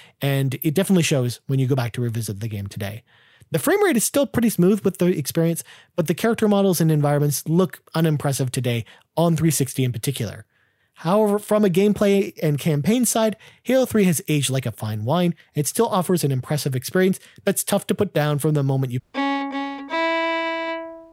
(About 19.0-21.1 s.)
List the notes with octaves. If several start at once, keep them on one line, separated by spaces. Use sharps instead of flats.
C#4
C#4
E4